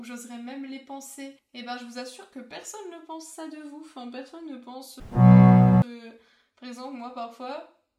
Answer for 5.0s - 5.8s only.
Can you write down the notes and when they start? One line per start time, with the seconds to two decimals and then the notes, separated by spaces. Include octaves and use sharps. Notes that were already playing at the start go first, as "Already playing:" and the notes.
5.15 B2 F#3